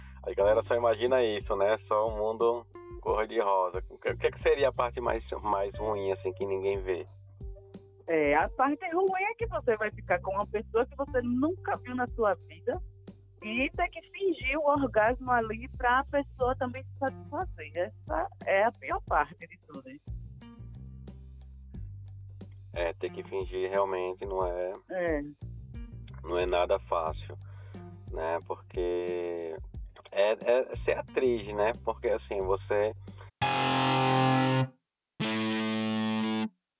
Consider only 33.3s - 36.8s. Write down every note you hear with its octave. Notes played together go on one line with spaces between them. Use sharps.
C3 G#5
A3 E4